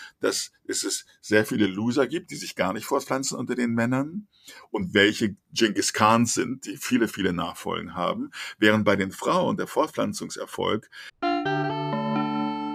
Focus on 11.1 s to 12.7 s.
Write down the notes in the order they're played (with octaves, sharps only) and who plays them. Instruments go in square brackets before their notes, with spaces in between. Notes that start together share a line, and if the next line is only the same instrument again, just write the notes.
[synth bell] D4 [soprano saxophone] F4
[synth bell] D3 [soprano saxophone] G4
[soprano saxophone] G4
[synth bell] D3 [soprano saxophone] A4
[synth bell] A3
D4